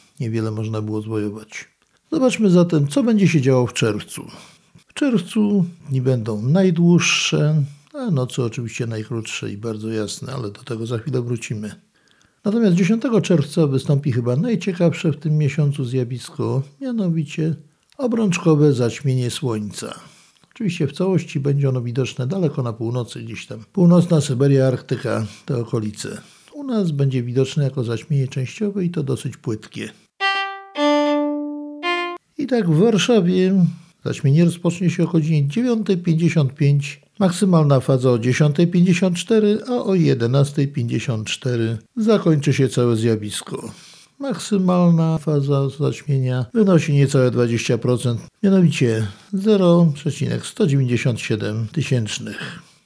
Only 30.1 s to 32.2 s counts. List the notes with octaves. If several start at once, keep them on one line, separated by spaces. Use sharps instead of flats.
G4
D4
F4